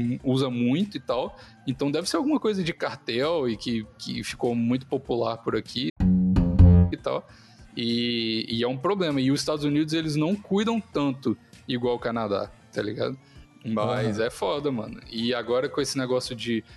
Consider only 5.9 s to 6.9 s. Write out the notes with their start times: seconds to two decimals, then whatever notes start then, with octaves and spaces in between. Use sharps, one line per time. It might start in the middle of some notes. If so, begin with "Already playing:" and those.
6.00 F#2
6.36 F2
6.59 F2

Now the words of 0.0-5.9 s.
usa muito e tal. Então deve ser alguma coisa de cartel e que, que ficou muito popular por aqui